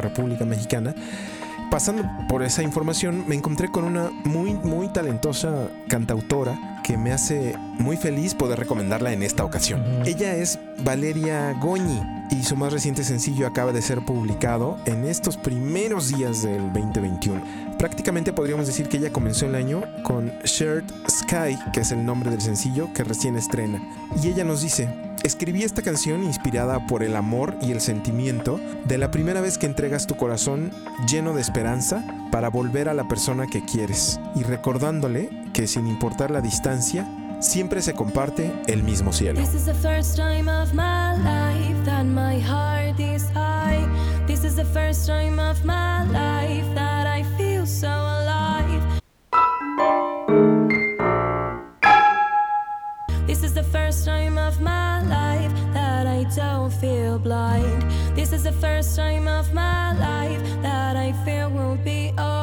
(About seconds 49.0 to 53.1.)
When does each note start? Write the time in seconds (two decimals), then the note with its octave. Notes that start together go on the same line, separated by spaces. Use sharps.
49.33 A#4 A#5 B5 E6
49.61 D4
49.78 F4 D5 D#5 G5 C6
50.28 D#3 A3 G#4
50.70 C7
50.99 A#1 E4 F#4 A4
51.83 G#5 E6 G#6 D7